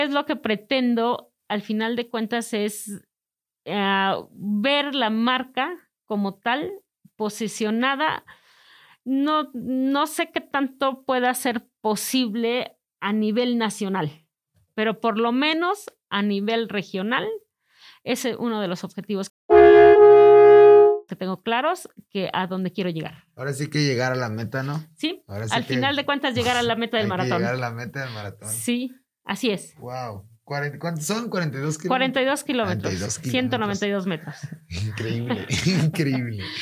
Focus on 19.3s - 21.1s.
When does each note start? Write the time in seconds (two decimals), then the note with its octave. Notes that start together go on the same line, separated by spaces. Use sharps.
19.50 F4 G#4
19.96 F4 G#4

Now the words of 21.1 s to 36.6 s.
que tengo claros, que a dónde quiero llegar. Ahora sí que llegar a la meta, ¿no? Sí, al final de cuentas llegar a la meta del maratón. llegar a la meta del maratón. Sí, así es. Wow. ¿Cuántos son? 42 kilómetros. 42 kilómetros. 192 metros. Increíble, increíble.